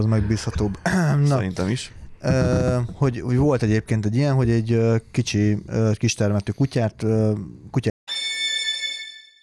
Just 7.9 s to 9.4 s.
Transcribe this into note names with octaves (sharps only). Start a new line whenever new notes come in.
A6 C#7